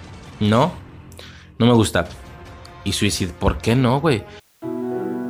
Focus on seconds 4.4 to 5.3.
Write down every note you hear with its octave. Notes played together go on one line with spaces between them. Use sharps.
B2 E4
F#4
G3 B3
E4